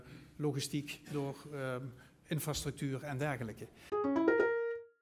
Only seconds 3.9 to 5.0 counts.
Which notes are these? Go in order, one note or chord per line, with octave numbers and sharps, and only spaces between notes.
G#4
C#4
E4
A#4
A#4